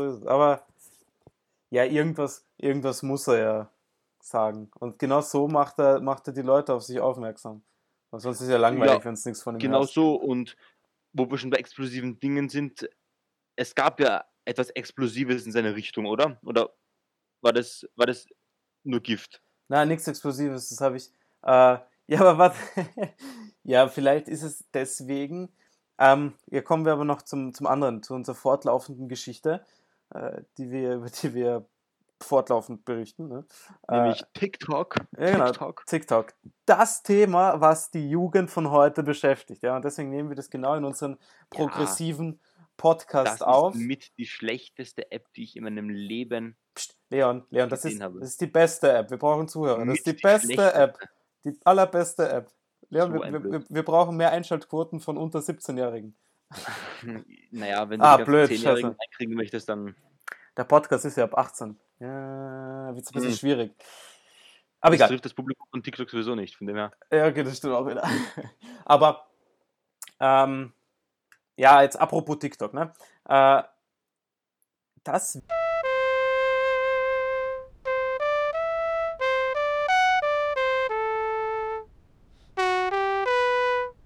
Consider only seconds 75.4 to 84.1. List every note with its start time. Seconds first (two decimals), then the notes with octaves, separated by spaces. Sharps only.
75.50 E5
75.84 C5
77.86 C5
78.19 D5
78.53 E5
79.20 C5
79.55 D5
79.88 F#5
80.22 D5
80.56 C5
80.89 A4
82.58 F#4
82.91 G4
83.26 B4